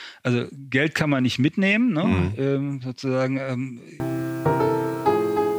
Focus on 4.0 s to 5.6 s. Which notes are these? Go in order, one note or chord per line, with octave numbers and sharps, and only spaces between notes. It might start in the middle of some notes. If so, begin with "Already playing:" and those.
Already playing: C3 E3
C3 E3 A#4
A4
A2 F3 G#4
G#4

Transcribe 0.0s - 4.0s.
also Geld kann man nicht mitnehmen, ne? Mhm. Ähm, sozusagen ähm,